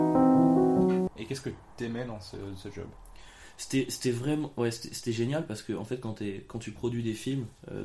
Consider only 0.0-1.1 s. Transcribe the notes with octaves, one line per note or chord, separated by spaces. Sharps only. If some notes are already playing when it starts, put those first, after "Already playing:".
Already playing: E3 D#4 F#4
C4
E3
F#4
F#3